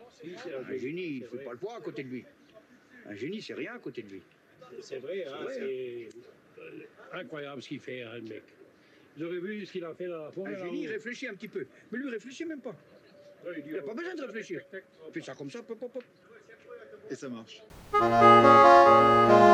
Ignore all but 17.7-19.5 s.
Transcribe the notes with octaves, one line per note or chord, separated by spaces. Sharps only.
G#4
A#2 F4
F4
G#4
C#4 G#4
F4
A#2 G#4
G#3 F4